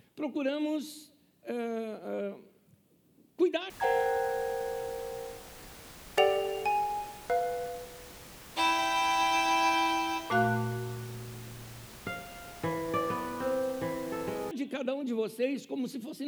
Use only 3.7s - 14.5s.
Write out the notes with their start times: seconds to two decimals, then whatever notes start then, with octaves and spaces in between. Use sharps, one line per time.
3.80 A#4 C5 F#5 G5 A#5 G#6
6.18 G4 A4 D5 F#5 G5 F7
6.66 G#5
7.30 B4 F5
8.56 E4 G5
10.30 A#2 A3 F#4 F5 F#6
12.07 F5
12.63 E3
12.94 D5
13.10 B3
13.40 C4
13.81 E3
14.12 A4
14.27 G#3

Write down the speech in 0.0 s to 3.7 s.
procuramos uh, uh, cuidar